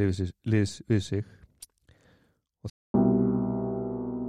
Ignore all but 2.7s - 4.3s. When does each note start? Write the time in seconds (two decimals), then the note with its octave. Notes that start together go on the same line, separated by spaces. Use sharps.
2.94 C2 B2 G3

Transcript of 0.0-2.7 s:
liðs, liðs við sig. Og